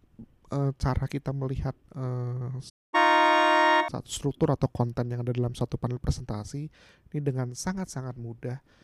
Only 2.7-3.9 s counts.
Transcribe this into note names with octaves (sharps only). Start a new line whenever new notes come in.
D#4 F4 A#5 C#6